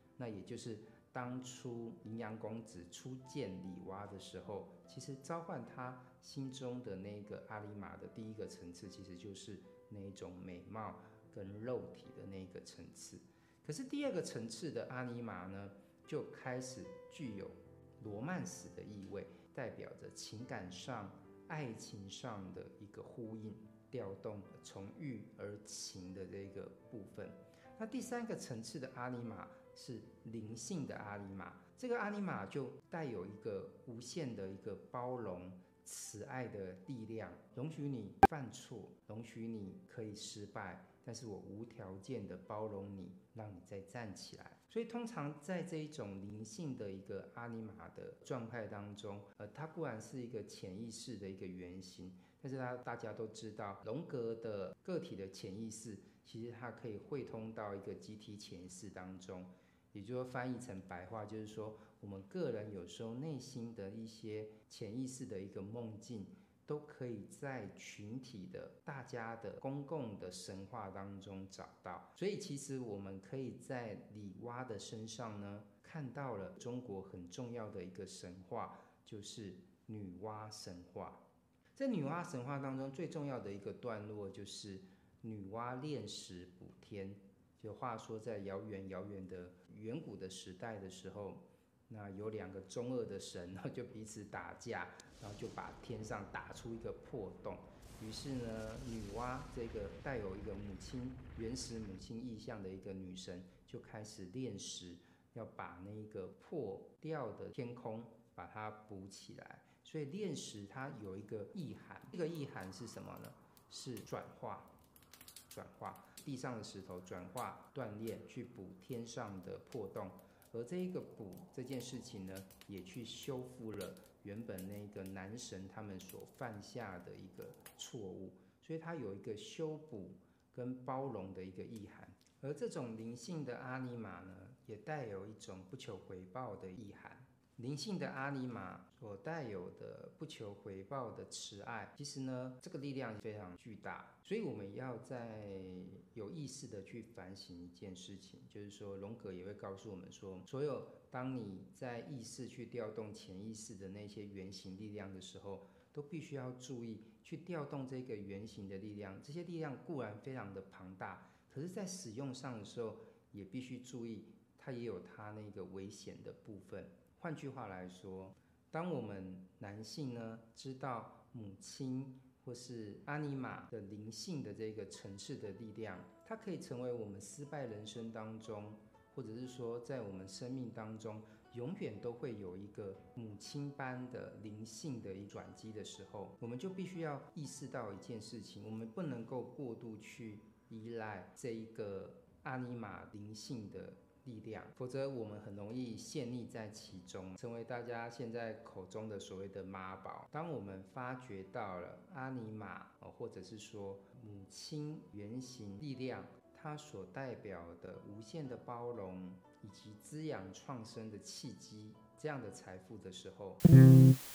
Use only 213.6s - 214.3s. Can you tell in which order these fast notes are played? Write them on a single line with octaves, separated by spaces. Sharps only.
F3 E3 C3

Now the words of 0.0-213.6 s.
那也就是当初银阳公子初见李蛙的时候，其实召唤他心中的那个阿尼玛的第一个层次，其实就是。那一种美貌跟肉体的那个层次，可是第二个层次的阿尼玛呢，就开始具有罗曼史的意味，代表着情感上、爱情上的一个呼应、调动，从欲而情的这个部分。那第三个层次的阿尼玛是灵性的阿尼玛，这个阿尼玛就带有一个无限的一个包容。慈爱的力量，容许你犯错，容许你可以失败，但是我无条件的包容你，让你再站起来。所以，通常在这一种灵性的一个阿尼玛的状态当中，呃，它固然是一个潜意识的一个原型，但是它大家都知道，荣格的个体的潜意识，其实它可以汇通到一个集体潜意识当中。也就是说，翻译成白话，就是说，我们个人有时候内心的一些潜意识的一个梦境，都可以在群体的大家的公共的神话当中找到。所以，其实我们可以在李蛙的身上呢，看到了中国很重要的一个神话，就是女娲神话。在女娲神话当中，最重要的一个段落就是女娲炼石补天。就话说，在遥远遥远的远古的时代的时候，那有两个中二的神，然 后就彼此打架，然后就把天上打出一个破洞。于是呢，女娲这个带有一个母亲原始母亲意象的一个女神，就开始炼石，要把那个破掉的天空把它补起来。所以炼石它有一个意涵，这个意涵是什么呢？是转化。转化地上的石头，转化锻炼去补天上的破洞，而这一个补这件事情呢，也去修复了原本那个男神他们所犯下的一个错误，所以它有一个修补跟包容的一个意涵。而这种灵性的阿尼玛呢，也带有一种不求回报的意涵。灵性的阿尼玛所带有的不求回报的慈爱，其实呢，这个力量非常巨大。所以我们要在有意识的去反省一件事情，就是说，荣格也会告诉我们说，所有当你在意识去调动潜意识的那些原型力量的时候，都必须要注意去调动这个原型的力量。这些力量固然非常的庞大，可是，在使用上的时候，也必须注意，它也有它那个危险的部分。换句话来说，当我们男性呢，知道母亲或是阿尼玛的灵性的这个层次的力量，它可以成为我们失败人生当中，或者是说在我们生命当中，永远都会有一个母亲般的灵性的一转机的时候，我们就必须要意识到一件事情：我们不能够过度去依赖这一个阿尼玛灵性的。力量，否则我们很容易陷溺在其中，成为大家现在口中的所谓的妈宝。当我们发觉到了阿尼玛，或者是说母亲原型力量，它所代表的无限的包容以及滋养创生的契机，这样的财富的时候，